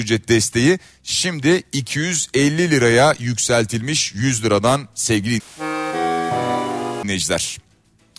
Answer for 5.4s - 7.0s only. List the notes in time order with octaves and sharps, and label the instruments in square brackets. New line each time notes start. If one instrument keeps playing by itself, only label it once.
[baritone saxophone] D#3 [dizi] C5
[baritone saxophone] E2 [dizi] F#5
[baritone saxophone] G2 [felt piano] B2 [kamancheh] D5 B5
[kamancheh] F4 G#4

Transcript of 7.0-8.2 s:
dinleyiciler.